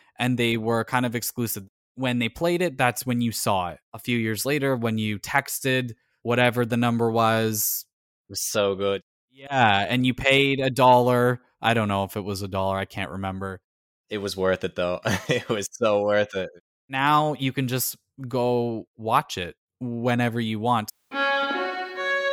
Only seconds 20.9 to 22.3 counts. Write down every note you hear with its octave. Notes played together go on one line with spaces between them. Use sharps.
C#4
F#4
C#5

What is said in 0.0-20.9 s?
and they were kind of exclusive. When they played it, that's when you saw it. A few years later when you texted whatever the number was, it was so good. Yeah, and you paid a dollar. I don't know if it was a dollar. I can't remember. It was worth it though. it was so worth it. Now you can just go watch it whenever you want.